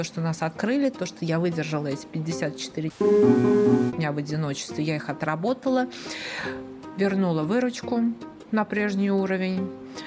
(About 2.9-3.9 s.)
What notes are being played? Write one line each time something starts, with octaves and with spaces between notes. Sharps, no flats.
G#3
B2
G#3
B2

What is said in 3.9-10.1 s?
дня в одиночестве, я их отработала, вернула выручку на прежний уровень,